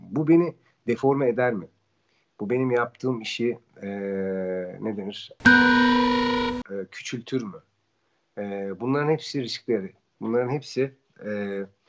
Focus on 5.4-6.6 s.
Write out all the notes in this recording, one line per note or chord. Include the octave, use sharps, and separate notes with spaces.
B3 A#4 B4 F#6 G6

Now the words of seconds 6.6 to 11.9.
E, küçültür mü? E, bunların hepsi riskleri. Bunların hepsi e,